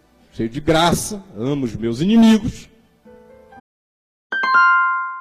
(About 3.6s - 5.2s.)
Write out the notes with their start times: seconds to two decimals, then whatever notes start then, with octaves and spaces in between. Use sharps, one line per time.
4.32 G6
4.43 C6
4.54 F6